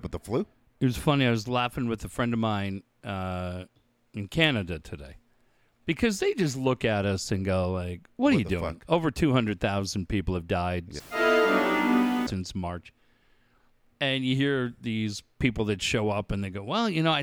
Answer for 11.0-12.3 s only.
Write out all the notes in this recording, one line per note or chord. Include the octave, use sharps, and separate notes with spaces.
B3 E4 F4 A4 D#5 F5
F#3 G3 B3 D4 D#4
B3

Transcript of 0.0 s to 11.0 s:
with the flu." It was funny. I was laughing with a friend of mine uh, in Canada today because they just look at us and go like, "What, are you doing?" fuck? Over two hundred thousand people have died Yeah.